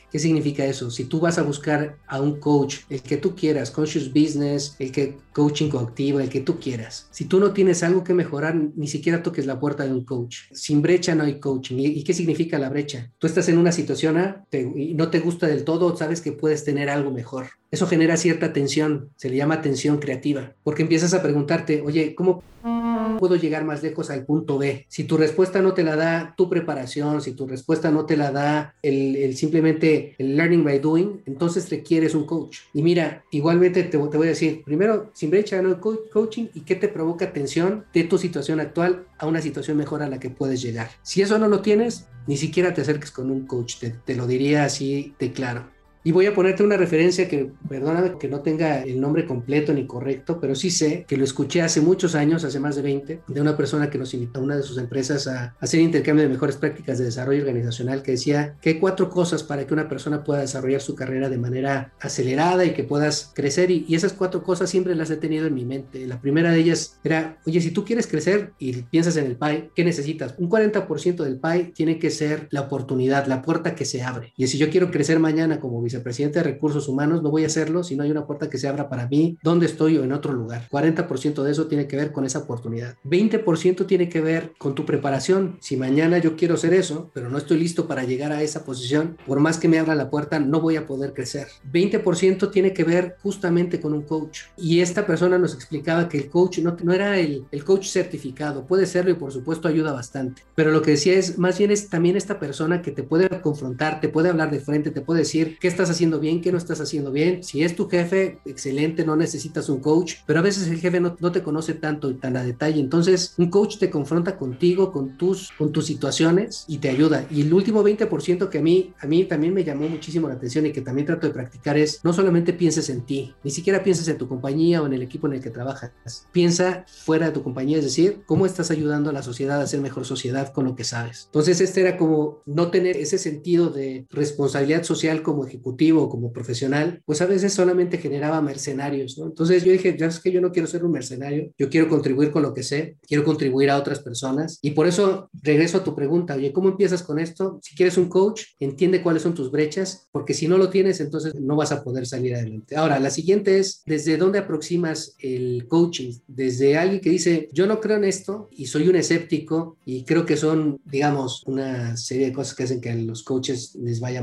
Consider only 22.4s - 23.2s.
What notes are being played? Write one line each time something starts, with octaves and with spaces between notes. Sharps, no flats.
A#3
A#3
A3